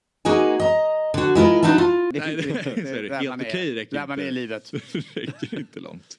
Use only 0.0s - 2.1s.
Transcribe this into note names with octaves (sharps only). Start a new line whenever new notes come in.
A#3 D#4 F#4 G#4 G#5
D#5 A#5
D3 F#4
G#3 E4 F4 A#4
D4 D#4 F#4 E5 A5
F4